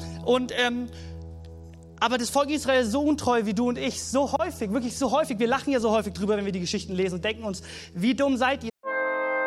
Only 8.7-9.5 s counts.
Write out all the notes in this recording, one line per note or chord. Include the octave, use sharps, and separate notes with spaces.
A3 C4 D#4 C5